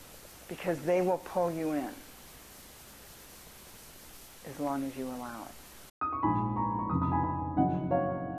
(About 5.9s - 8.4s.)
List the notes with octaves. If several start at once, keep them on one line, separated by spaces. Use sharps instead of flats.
D#6
C#6
A#1 G#2 F3 G#5 B5
A#5 C#6
C#6
F1 F2 C#3 B5 D#6
B5 D#6
G#5 B5
G#5 B5
F#1 F#2 F3 D#5 F#5
C#5 F5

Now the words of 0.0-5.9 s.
Because they will pull you in as long as you allow it.